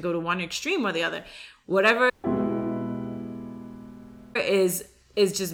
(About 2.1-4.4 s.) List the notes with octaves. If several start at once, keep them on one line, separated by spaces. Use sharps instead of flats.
B2 G#3 B3 E4 G4